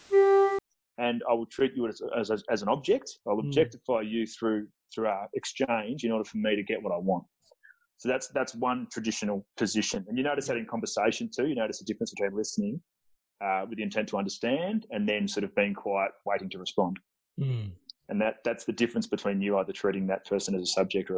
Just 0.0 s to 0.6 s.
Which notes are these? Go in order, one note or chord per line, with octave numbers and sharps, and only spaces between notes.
G4